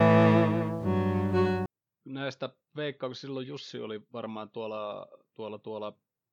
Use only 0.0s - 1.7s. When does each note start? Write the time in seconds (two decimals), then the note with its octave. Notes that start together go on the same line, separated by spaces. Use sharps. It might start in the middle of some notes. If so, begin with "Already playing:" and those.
Already playing: A2 E3
0.80 G2 F#3
1.33 F#3 F#4